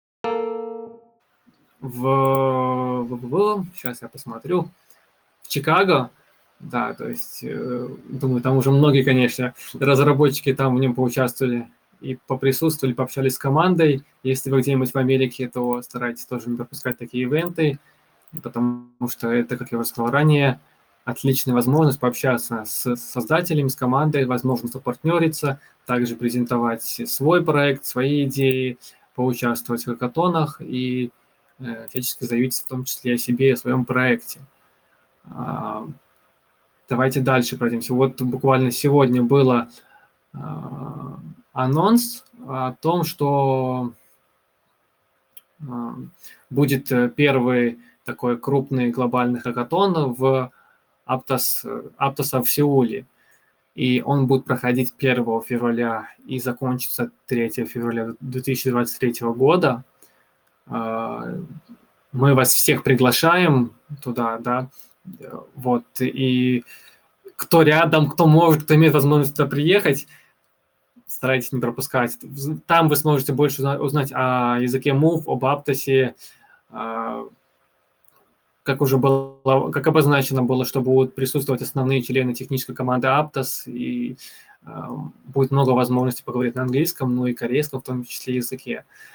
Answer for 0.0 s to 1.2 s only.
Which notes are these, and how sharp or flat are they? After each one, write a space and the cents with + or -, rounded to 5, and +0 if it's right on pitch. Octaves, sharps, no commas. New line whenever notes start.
A#3 +0 A4 +0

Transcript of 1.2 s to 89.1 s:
в, в сейчас я посмотрю, в Чикаго, да, то есть, думаю, там уже многие, конечно, разработчики там в нем поучаствовали и поприсутствовали, пообщались с командой. Если вы где-нибудь в Америке, то старайтесь тоже не пропускать такие ивенты, потому что это, как я уже сказал ранее, отличная возможность пообщаться с создателями, с командой, возможность попартнериться, также презентовать свой проект, свои идеи, поучаствовать в хакатонах и э, всячески заявить в том числе о себе и о своем проекте. Давайте дальше пройдемся. Вот буквально сегодня было а, анонс о том, что а, будет первый такой крупный глобальный хакатон в Аптос, Аптоса в Сеуле. И он будет проходить 1 февраля и закончится 3 февраля 2023 года. А, мы вас всех приглашаем туда, да, вот, и кто рядом, кто может, кто имеет возможность туда приехать, старайтесь не пропускать. Там вы сможете больше узнать о языке Move, об Аптосе, а, как уже было, как обозначено было, что будут присутствовать основные члены технической команды Aptos, и а, будет много возможностей поговорить на английском, ну и корейском, в том числе языке,